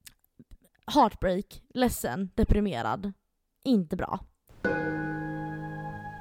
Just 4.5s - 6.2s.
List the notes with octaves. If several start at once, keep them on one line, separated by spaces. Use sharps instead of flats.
G#2 D#3 C5 G#5 F#6